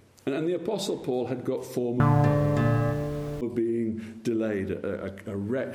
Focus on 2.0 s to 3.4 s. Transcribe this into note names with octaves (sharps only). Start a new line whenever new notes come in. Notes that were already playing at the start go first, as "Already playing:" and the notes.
Already playing: A#2 D3
G#2
A#2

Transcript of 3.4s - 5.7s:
of being delayed a, a, a wreck,